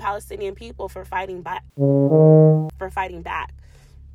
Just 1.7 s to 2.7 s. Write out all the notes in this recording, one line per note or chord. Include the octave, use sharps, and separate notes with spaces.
C#3
D#3